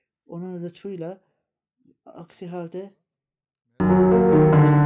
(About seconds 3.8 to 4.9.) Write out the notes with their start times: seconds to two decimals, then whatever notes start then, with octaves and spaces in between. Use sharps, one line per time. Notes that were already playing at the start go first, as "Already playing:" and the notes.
Already playing: F#2 D#3
3.89 F#3
4.11 A#3
4.32 D#3
4.53 D3